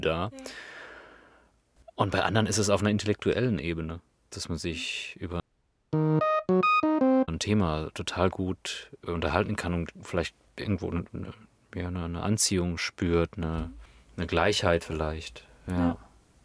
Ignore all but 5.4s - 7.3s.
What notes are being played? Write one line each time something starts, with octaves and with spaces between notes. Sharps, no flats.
D#3
D#5
F#3
D#6
D#4
C4